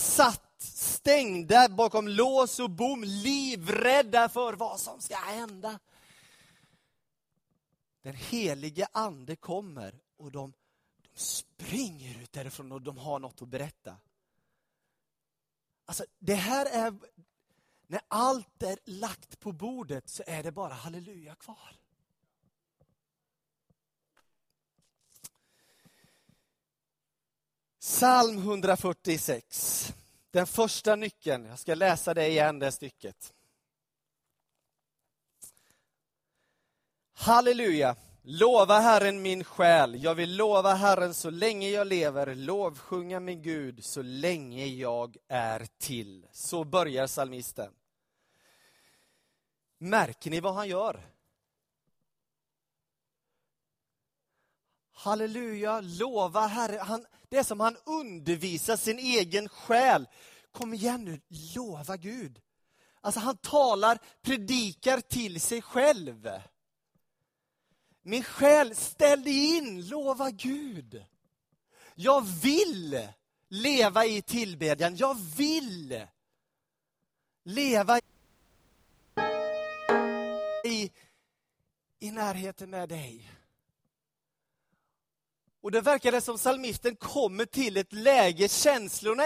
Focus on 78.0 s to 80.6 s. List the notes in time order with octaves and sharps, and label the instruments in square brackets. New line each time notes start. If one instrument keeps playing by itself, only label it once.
[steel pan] A#3 A4 G#5 [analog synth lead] D#5
[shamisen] A#3 [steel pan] G#4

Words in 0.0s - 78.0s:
satt stängda bakom lås och bom, livrädda för vad som ska hända. Den helige ande kommer och de springer ut därifrån och de har något att berätta. Alltså, det här är... När allt är lagt på bordet så är det bara halleluja kvar. Psalm 146. Den första nyckeln. Jag ska läsa det igen, det stycket. Halleluja. Lova Herren min själ, jag vill lova Herren så länge jag lever, lovsjunga min Gud så länge jag är till. Så börjar salmisten. Märker ni vad han gör? Halleluja, lova Herren. Han, det är som han undervisar sin egen själ. Kom igen nu, lova Gud. Alltså han talar, predikar till sig själv. Min själ, ställ dig in, lova Gud. Jag vill leva i tillbedjan. Jag vill leva